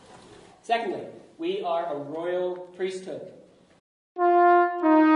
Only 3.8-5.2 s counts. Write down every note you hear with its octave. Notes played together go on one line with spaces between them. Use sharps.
F4
D#4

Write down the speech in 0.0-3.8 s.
Secondly, we are a royal priesthood.